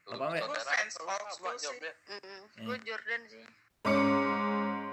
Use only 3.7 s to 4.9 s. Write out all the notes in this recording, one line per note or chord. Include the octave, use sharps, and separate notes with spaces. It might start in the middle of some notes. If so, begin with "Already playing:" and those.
G#2 C#4 D6 C#7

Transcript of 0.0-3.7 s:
Apa, Gua fans old school sih. Mm, gue Jordan sih.